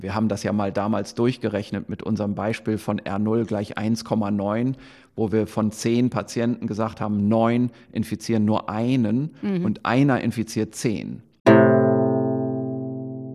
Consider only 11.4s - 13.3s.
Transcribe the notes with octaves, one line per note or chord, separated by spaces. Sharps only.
A2 C3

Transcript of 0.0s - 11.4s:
Wir haben das ja mal damals durchgerechnet mit unserem Beispiel von R0 gleich 1,9, wo wir von zehn Patienten gesagt haben, neun infizieren nur einen mhm. und einer infiziert zehn.